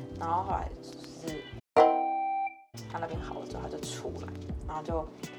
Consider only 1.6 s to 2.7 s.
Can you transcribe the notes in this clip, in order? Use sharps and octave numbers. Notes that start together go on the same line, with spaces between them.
C4 E4 A#4 D#5 F#5 G5